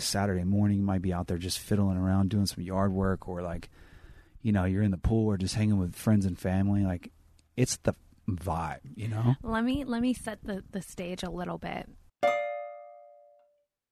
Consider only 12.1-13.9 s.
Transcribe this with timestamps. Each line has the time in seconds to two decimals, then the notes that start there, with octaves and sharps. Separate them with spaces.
12.23 D5 F5 D#6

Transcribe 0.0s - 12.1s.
a Saturday morning, you might be out there just fiddling around doing some yard work or like you know, you're in the pool or just hanging with friends and family. Like it's the vibe, you know? Let me let me set the the stage a little bit.